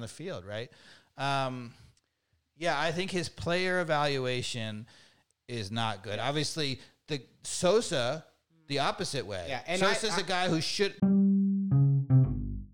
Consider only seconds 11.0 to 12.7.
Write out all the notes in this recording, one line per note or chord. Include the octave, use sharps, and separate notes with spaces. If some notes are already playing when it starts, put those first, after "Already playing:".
G3
C#3
C3
G1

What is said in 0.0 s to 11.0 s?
the field, right? Um, yeah, I think his player evaluation is not good. Obviously, the Sosa. The opposite way. Yeah, and Sosa's I- a guy who should.